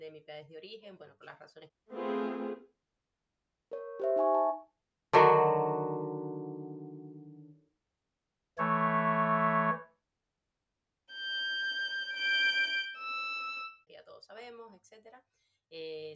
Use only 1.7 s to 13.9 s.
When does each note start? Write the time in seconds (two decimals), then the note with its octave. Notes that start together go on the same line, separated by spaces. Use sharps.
1.91 A3 B3 C4 F4 G#4
3.71 A#4 C#5
4.00 G4 C5 E5
4.16 D#4 E5 G#5 C#6
4.35 A5
5.13 D3 D#3 F#3 F#4
8.58 E3 A3 C#5
11.14 G6
12.14 G6 D7
12.98 E6